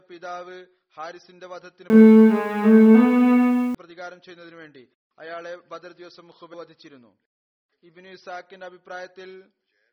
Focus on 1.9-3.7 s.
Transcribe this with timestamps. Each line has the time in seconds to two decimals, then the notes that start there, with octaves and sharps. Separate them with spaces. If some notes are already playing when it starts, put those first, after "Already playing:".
Already playing: A3
2.32 G#3
2.64 A3
2.95 B3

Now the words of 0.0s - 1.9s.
പിതാവ് ഹാരിസിന്റെ വധത്തിന്